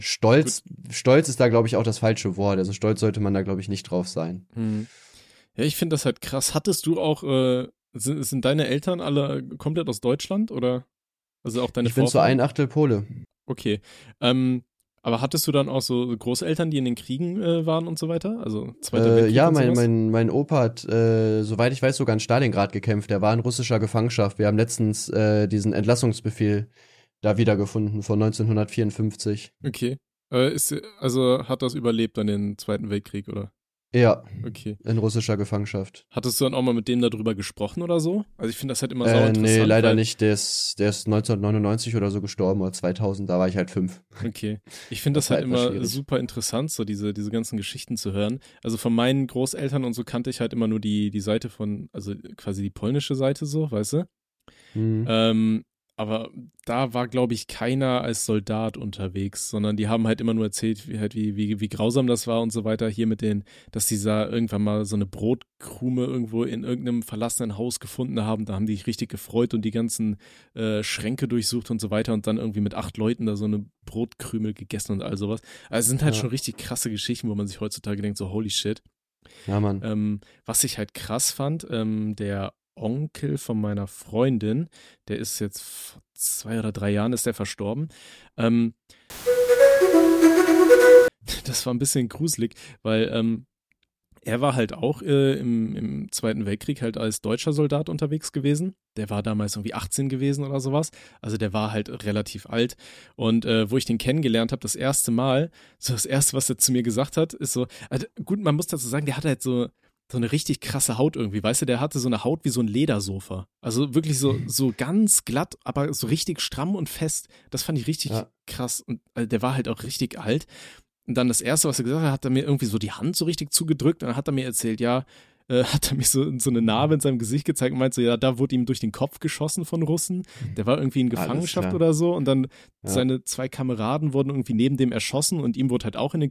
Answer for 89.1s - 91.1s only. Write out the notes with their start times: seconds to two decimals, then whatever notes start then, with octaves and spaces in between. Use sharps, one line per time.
89.26 B4
89.49 B4
89.59 C#5
89.81 F#4
89.92 E4
90.22 E4
90.36 F#4
90.47 E4
90.58 F#4
90.69 B4
90.80 B4